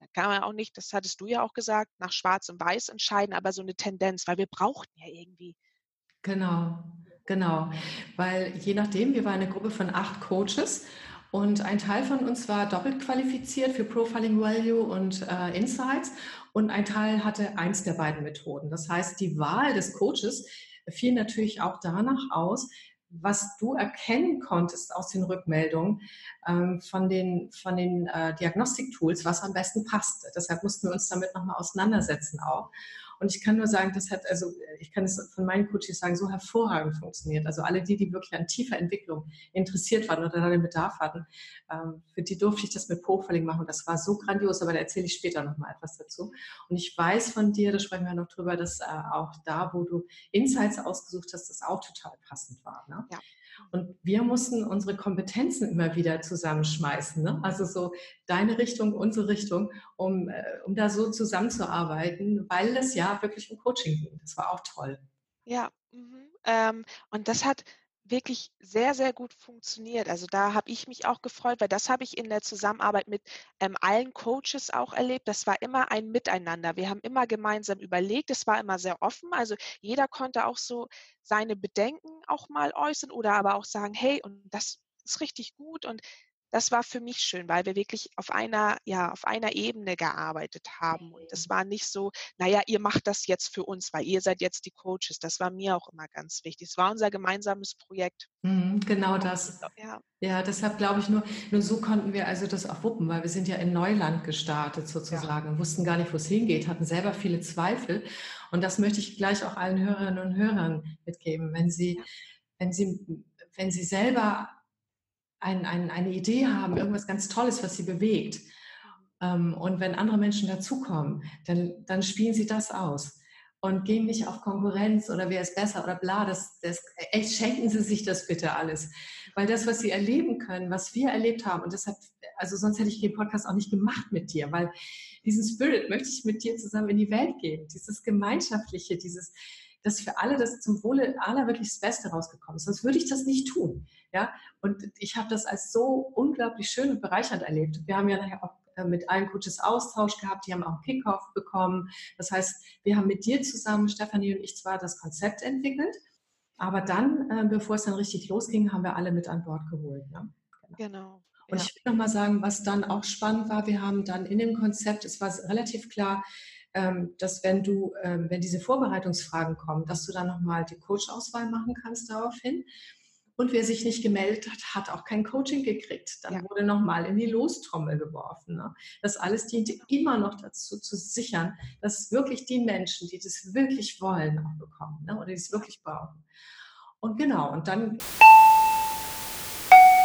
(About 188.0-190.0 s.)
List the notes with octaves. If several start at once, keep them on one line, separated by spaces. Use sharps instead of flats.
A5
F#5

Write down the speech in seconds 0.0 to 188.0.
Da kann man auch nicht, das hattest du ja auch gesagt, nach Schwarz und Weiß entscheiden, aber so eine Tendenz, weil wir brauchten ja irgendwie. Genau, genau. Weil je nachdem, wir waren eine Gruppe von acht Coaches und ein Teil von uns war doppelt qualifiziert für Profiling Value und äh, Insights und ein Teil hatte eins der beiden Methoden. Das heißt, die Wahl des Coaches fiel natürlich auch danach aus, was du erkennen konntest aus den Rückmeldungen ähm, von den, von den äh, Diagnostiktools, was am besten passte. Deshalb mussten wir uns damit nochmal auseinandersetzen auch. Und ich kann nur sagen, das hat, also ich kann es von meinen Coaches sagen, so hervorragend funktioniert. Also alle die, die wirklich an tiefer Entwicklung interessiert waren oder da den Bedarf hatten, ähm, für die durfte ich das mit Profiling machen. Das war so grandios, aber da erzähle ich später nochmal etwas dazu. Und ich weiß von dir, da sprechen wir noch drüber, dass äh, auch da, wo du Insights ausgesucht hast, das auch total passend war. Ne? Ja. Und wir mussten unsere Kompetenzen immer wieder zusammenschmeißen. Ne? Also so deine Richtung, unsere Richtung, um, äh, um da so zusammenzuarbeiten, weil es ja wirklich um Coaching ging. Das war auch toll. Ja, mhm. ähm, und das hat wirklich sehr, sehr gut funktioniert. Also da habe ich mich auch gefreut, weil das habe ich in der Zusammenarbeit mit ähm, allen Coaches auch erlebt. Das war immer ein Miteinander. Wir haben immer gemeinsam überlegt. Es war immer sehr offen. Also jeder konnte auch so seine Bedenken auch mal äußern oder aber auch sagen, hey, und das ist richtig gut und das war für mich schön, weil wir wirklich auf einer, ja, auf einer Ebene gearbeitet haben. Und es war nicht so, naja, ihr macht das jetzt für uns, weil ihr seid jetzt die Coaches. Das war mir auch immer ganz wichtig. Es war unser gemeinsames Projekt. Mhm, genau das. Ja. ja, deshalb glaube ich nur, nur so konnten wir also das auch wuppen, weil wir sind ja in Neuland gestartet sozusagen, ja. wussten gar nicht, wo es hingeht, hatten selber viele Zweifel. Und das möchte ich gleich auch allen Hörerinnen und Hörern mitgeben. Wenn Sie, wenn Sie, wenn Sie selber ein, ein, eine Idee haben, irgendwas ganz Tolles, was sie bewegt. Ähm, und wenn andere Menschen dazukommen, dann, dann spielen sie das aus und gehen nicht auf Konkurrenz oder wer ist besser oder bla. Das, das, echt schenken Sie sich das bitte alles. Weil das, was Sie erleben können, was wir erlebt haben, und deshalb, also sonst hätte ich den Podcast auch nicht gemacht mit dir, weil diesen Spirit möchte ich mit dir zusammen in die Welt geben. Dieses Gemeinschaftliche, dieses, dass für alle das zum Wohle aller wirklich das Beste rausgekommen ist. Sonst würde ich das nicht tun. Ja, und ich habe das als so unglaublich schön und bereichernd erlebt. Wir haben ja nachher auch äh, mit allen Coaches Austausch gehabt, die haben auch einen Kickoff bekommen. Das heißt, wir haben mit dir zusammen, Stefanie und ich, zwar das Konzept entwickelt, aber dann, äh, bevor es dann richtig losging, haben wir alle mit an Bord geholt. Ne? Genau. genau. Und ja. ich will nochmal sagen, was dann auch spannend war, wir haben dann in dem Konzept, es war relativ klar, dass wenn du, ähm, wenn diese Vorbereitungsfragen kommen, dass du dann nochmal die Coach-Auswahl machen kannst daraufhin. Und wer sich nicht gemeldet hat, hat auch kein Coaching gekriegt. Dann ja. wurde nochmal in die Lostrommel geworfen. Ne? Das alles diente immer noch dazu, zu sichern, dass wirklich die Menschen, die das wirklich wollen, auch bekommen ne? oder die es wirklich brauchen. Und genau, und dann